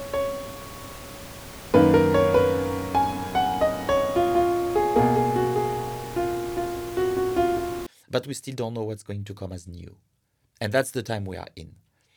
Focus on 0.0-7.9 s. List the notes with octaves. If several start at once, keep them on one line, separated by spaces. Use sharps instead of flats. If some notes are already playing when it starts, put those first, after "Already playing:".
Already playing: C#5
C#5
F#2 D#3 A#3 B4
A#4
C#5
B4
G#5
F#5
D#5
C#5
F4
F4
G#4
B2 A#3 G#4
G#4
F#4
G#4
F4
F4
F#4
F#4
F4
F4